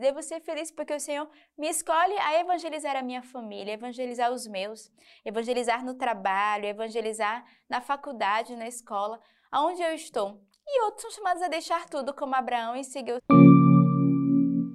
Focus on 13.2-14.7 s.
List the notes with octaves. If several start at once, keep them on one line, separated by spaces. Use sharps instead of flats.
C#3 F3 A#3 C#4 D6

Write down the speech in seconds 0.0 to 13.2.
Devo ser feliz porque o Senhor me escolhe a evangelizar a minha família, evangelizar os meus, evangelizar no trabalho, evangelizar na faculdade, na escola, aonde eu estou e outros são chamados a deixar tudo, como Abraão, e seguir o